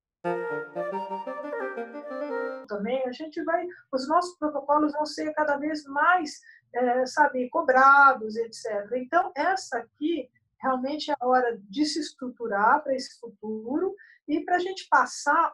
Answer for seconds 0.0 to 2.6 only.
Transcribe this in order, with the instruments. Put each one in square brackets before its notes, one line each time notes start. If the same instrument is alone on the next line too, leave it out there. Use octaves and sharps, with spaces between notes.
[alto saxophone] F3 [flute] A#4
[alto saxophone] D3
[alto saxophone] F3 [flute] D5
[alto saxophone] G3 [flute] A#5
[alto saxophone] G3 [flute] A#5
[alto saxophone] C4 [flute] D5
[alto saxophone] D4 [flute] D5
[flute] A#4
[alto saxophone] C4 [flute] G4
[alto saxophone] A#3
D4
[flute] D5
[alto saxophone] C4
D4
[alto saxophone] C4 [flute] A#4